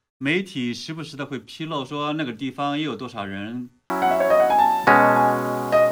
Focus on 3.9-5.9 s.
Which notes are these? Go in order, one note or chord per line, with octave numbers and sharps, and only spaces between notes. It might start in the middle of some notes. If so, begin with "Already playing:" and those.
Already playing: F#3 C#4 E4
F#5
E5
C#5
D#5
F#5
G#5
A5
B2 G#3 C#4 F#4
G#5
D#5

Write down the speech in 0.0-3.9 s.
媒体时不时的会披露说那个地方又有多少人